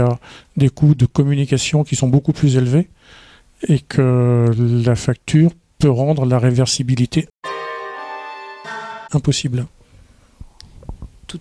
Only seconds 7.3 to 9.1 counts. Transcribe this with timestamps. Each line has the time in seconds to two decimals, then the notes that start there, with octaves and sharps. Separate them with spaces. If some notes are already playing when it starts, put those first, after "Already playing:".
7.44 F#4 G4 A#4 C5 D#5 C6 A6
7.94 D4 A5
8.64 G#3 A3